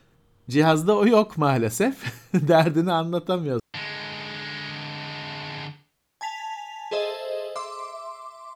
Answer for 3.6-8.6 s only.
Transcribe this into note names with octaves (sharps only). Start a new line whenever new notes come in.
D3 G#3
G#5 A5 B6 F7
G#4 A4 C5 D#5 E5
E5 C6 D6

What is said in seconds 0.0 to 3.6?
Cihazda o yok maalesef. Derdini anlatamıyor